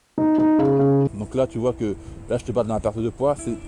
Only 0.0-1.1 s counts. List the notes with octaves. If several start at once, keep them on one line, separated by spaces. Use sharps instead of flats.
D#4
D#4
C#3
C#3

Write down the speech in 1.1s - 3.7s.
Donc là, tu vois que là, je te parle de la perte de poids.